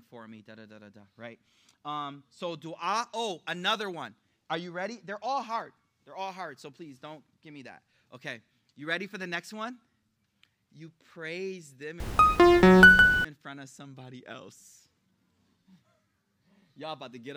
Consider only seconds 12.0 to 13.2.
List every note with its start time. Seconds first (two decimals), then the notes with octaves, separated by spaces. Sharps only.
12.19 D#6
12.40 F4
12.63 F#3
12.83 F#6
12.99 F#6